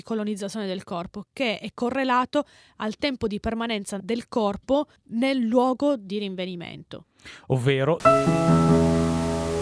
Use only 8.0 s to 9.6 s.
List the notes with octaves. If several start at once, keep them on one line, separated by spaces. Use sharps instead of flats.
C#3 E5 E6
E3
E2
E2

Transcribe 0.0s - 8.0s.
colonizzazione del corpo, che è correlato al tempo di permanenza del corpo nel luogo di rinvenimento. Ovvero